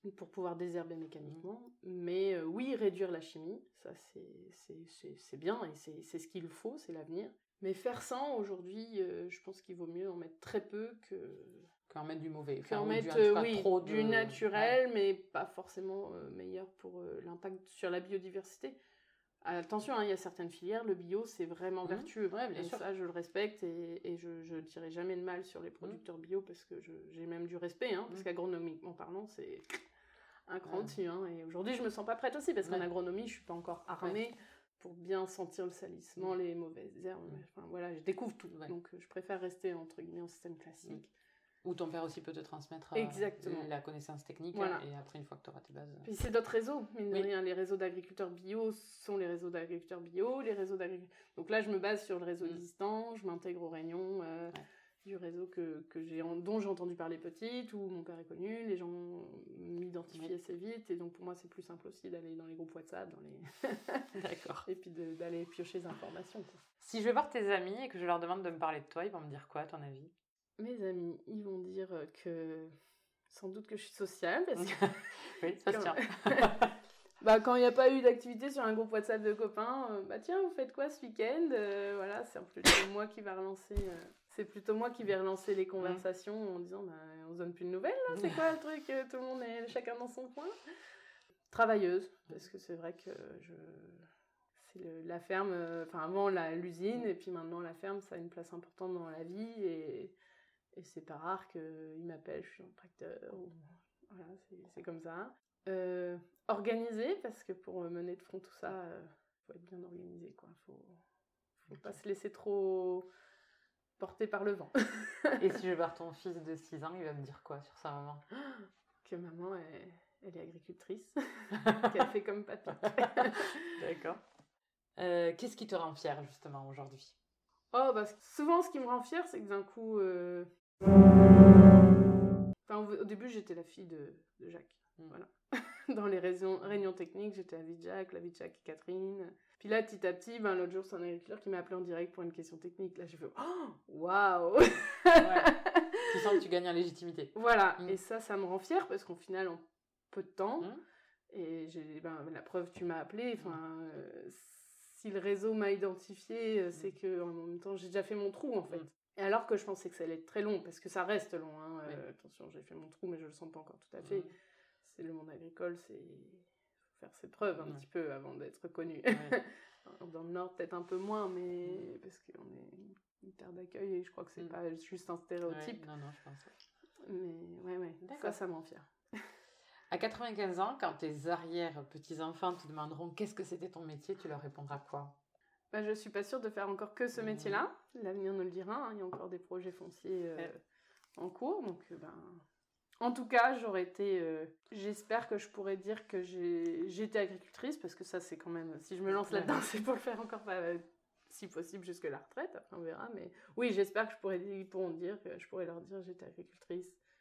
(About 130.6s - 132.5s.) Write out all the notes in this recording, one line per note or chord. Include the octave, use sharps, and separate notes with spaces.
A#1 F2 F#3 G3